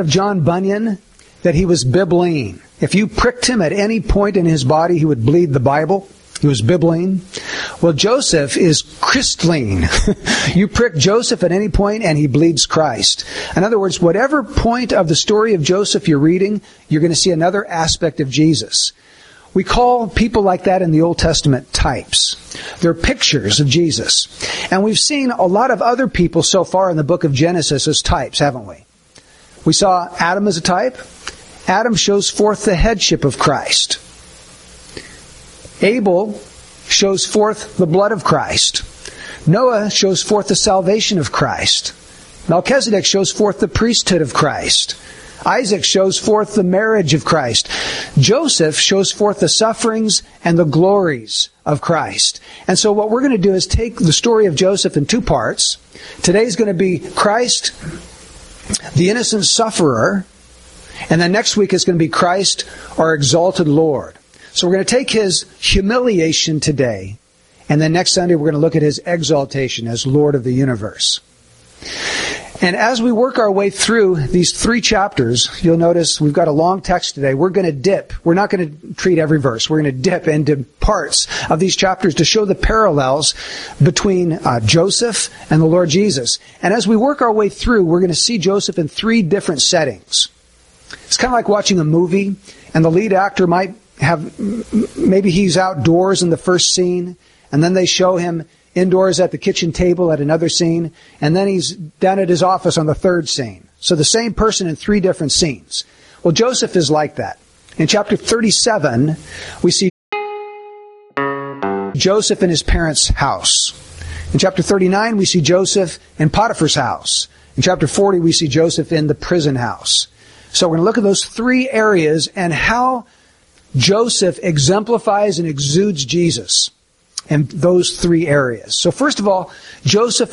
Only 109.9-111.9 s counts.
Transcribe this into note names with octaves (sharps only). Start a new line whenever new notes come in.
G#4
C#3
G2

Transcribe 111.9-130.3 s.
Joseph in his parents' house. In chapter 39, we see Joseph in Potiphar's house. In chapter 40, we see Joseph in the prison house. So we're going to look at those three areas and how Joseph exemplifies and exudes Jesus in those three areas. So first of all, Joseph